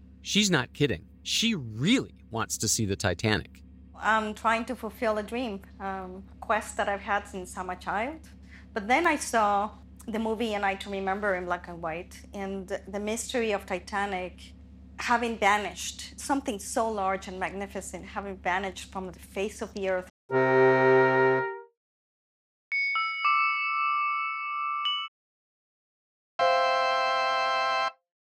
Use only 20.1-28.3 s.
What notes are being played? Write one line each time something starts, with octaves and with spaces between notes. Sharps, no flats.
C3 G4 A#4
C#7
E6
D6
F#7
C5 E5 F5 G5 C6